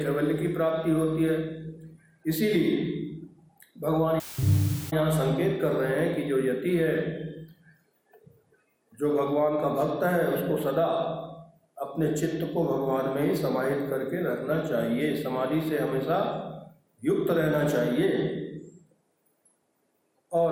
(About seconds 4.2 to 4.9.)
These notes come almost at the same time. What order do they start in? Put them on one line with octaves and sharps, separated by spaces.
C3 G2 D#3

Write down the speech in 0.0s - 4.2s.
कैवल्य की प्राप्ति होती है। इसीलिए भगवान